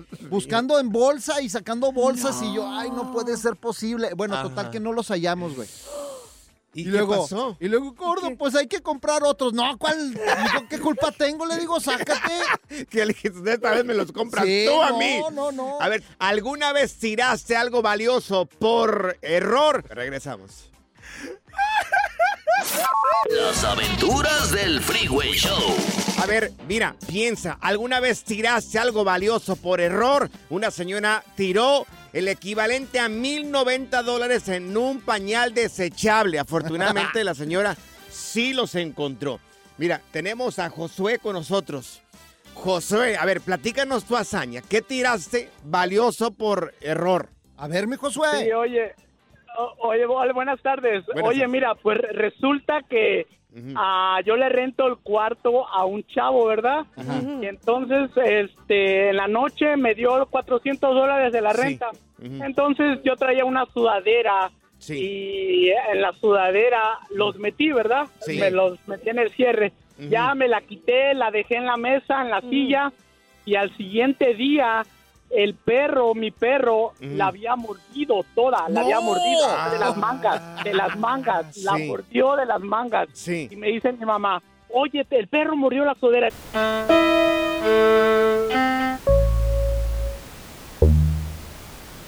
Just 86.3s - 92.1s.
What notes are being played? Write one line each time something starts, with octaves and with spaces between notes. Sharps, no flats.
A3
E4 D#5 E5
A3 A4
C4
A1 C#5
D#2